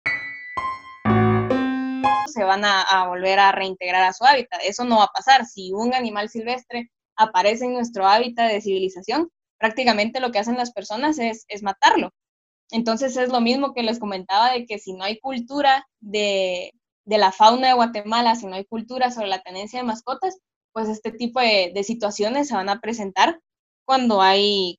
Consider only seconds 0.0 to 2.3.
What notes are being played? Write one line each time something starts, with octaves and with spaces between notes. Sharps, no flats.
B6 C#7
C6
A1 F#4
C4
G#5 C6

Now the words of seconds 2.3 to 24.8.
se van a, a, volver a reintegrar a su hábitat. Eso no va a pasar. Si un animal silvestre aparece en nuestro hábitat de civilización, prácticamente lo que hacen las personas es, es matarlo. Entonces es lo mismo que les comentaba de que si no hay cultura de, de la fauna de Guatemala, si no hay cultura sobre la tenencia de mascotas, pues este tipo de, de situaciones se van a presentar cuando hay